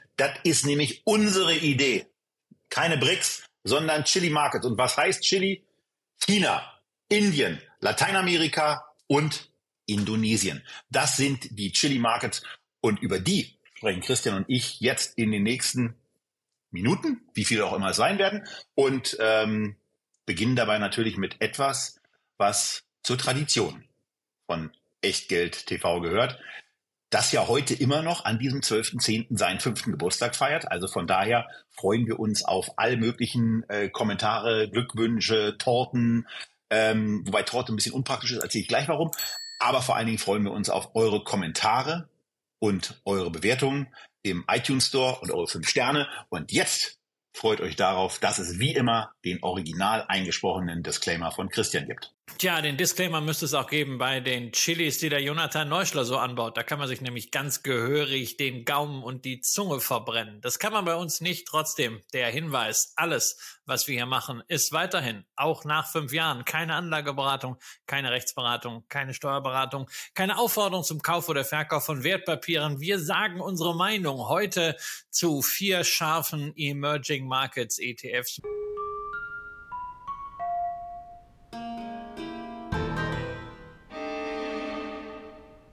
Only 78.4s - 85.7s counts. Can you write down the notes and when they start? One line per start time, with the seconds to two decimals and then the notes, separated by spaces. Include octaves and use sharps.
78.44 G#4
78.77 D6
79.13 F6
79.72 B5
80.08 C#6
80.40 F5
81.53 A#3
81.77 G#3 C#4
82.17 A#3 E4 G4
82.72 D#1 F2 A4 C5
82.96 G4 A#4 C5 D#5 G5
83.12 B4 E5
83.89 A3 C4 D4 D#4 G4 A4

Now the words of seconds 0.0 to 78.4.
Das ist nämlich unsere Idee. Keine BRICS, sondern Chili Markets. Und was heißt Chili? China, Indien, Lateinamerika und Indonesien. Das sind die Chili Markets und über die sprechen Christian und ich jetzt in den nächsten Minuten, wie viele auch immer es sein werden, und ähm, beginnen dabei natürlich mit etwas, was zur Tradition von Echtgeld TV gehört, das ja heute immer noch an diesem 12.10. seinen fünften Geburtstag feiert. Also von daher freuen wir uns auf all möglichen äh, Kommentare, Glückwünsche, Torten, ähm, wobei Torte ein bisschen unpraktisch ist, erzähle ich gleich warum. Aber vor allen Dingen freuen wir uns auf eure Kommentare und eure Bewertungen im iTunes Store und eure fünf Sterne. Und jetzt freut euch darauf, dass es wie immer den original eingesprochenen Disclaimer von Christian gibt. Tja, den Disclaimer müsste es auch geben bei den Chilis, die der Jonathan Neuschler so anbaut. Da kann man sich nämlich ganz gehörig den Gaumen und die Zunge verbrennen. Das kann man bei uns nicht. Trotzdem, der Hinweis, alles, was wir hier machen, ist weiterhin, auch nach fünf Jahren, keine Anlageberatung, keine Rechtsberatung, keine Steuerberatung, keine Aufforderung zum Kauf oder Verkauf von Wertpapieren. Wir sagen unsere Meinung heute zu vier scharfen Emerging Markets ETFs.